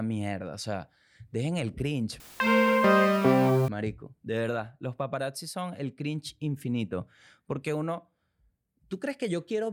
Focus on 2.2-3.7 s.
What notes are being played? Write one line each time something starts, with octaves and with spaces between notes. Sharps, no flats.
A3 A#4 C5
G3 D#5
C3 G4